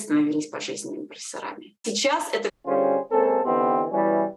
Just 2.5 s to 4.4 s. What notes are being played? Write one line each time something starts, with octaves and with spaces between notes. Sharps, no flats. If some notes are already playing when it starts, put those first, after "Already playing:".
D3 G3 C#4 F4 G#4 C5
G#3 A#3 C4 C#4 A4
D3 E3 B3 C4 D#4 G4
B2 E3 G3 C#4 E4